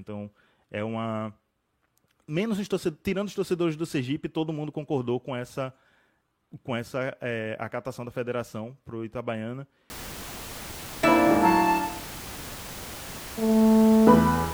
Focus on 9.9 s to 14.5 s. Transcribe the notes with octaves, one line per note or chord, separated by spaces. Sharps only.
D#2 A2 A#3 C4 D4 E4 E5
D#2 G#2
A2 F#3 F5 A5
A3
E2 B4 B5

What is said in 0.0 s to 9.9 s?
Então é uma menos os torcedores, tirando os torcedores do Sergipe, todo mundo concordou com essa com essa é, acatação da federação para o Itabaiana.